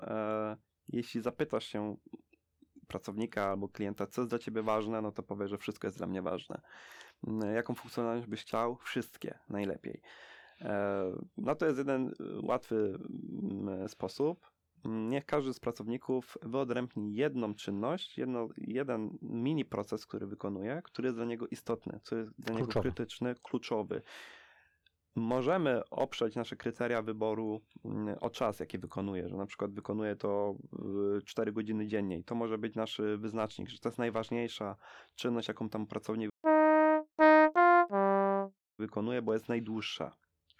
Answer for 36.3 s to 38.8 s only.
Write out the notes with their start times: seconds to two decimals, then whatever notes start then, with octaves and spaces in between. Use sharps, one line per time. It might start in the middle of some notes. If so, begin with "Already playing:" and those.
36.46 D#4
37.20 D#4
37.56 F4
37.92 G3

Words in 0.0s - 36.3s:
E, jeśli zapytasz się pracownika albo klienta, co jest dla ciebie ważne, no to powie, że wszystko jest dla mnie ważne. Mm, Jaką funkcjonalność byś chciał? Wszystkie, najlepiej. E, no to jest jeden y, łatwy mm, sposób. Mm, Niech każdy z pracowników wyodrębni jedną czynność, jedno, jeden mini proces, który wykonuje, który jest dla niego istotny, co jest dla niego Kluczowy. krytyczny, kluczowy. Możemy oprzeć nasze kryteria wyboru mm, o czas, jaki wykonuje, że na przykład wykonuje to y, 4 godziny dziennie i to może być nasz wyznacznik, że to jest najważniejsza czynność, jaką tam pracownik